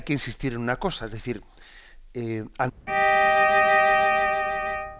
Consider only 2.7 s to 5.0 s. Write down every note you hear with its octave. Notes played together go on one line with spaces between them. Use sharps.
G4 D#5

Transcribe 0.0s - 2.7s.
que insistir en una cosa, es decir, eh, al